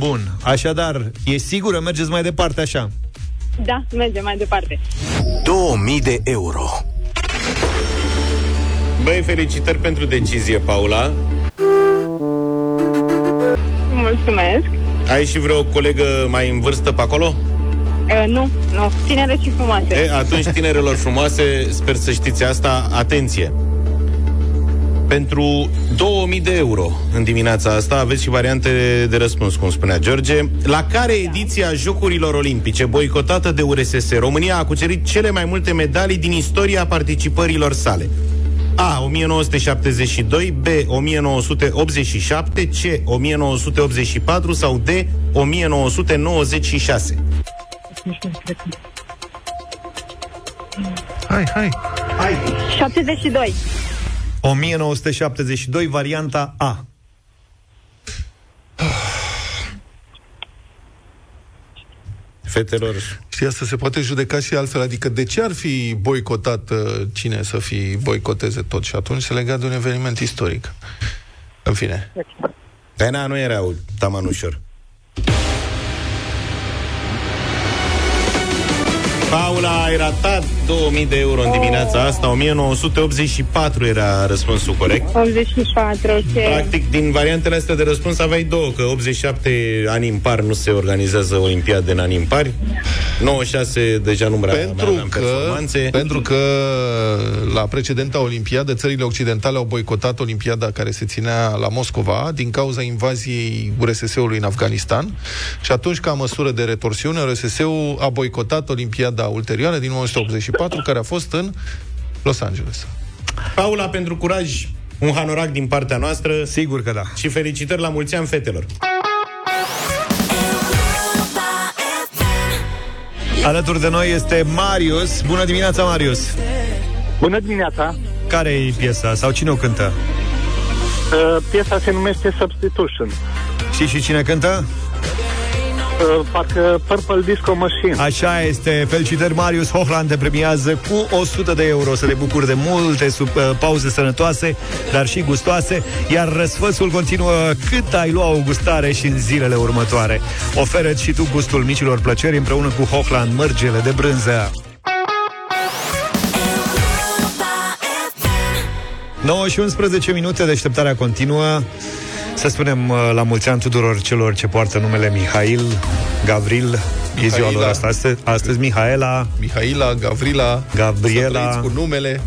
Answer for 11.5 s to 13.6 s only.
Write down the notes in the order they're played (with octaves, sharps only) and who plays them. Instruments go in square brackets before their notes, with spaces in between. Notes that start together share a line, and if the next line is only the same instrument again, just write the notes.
[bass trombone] E3 [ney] G4
[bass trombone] D3
[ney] E4
D4
E4
F4
B4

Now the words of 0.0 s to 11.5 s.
Bun, așadar, e sigură, mergeți mai departe așa. Da, mergem mai departe. 2000 de euro. Băi, felicitări pentru decizie, Paula.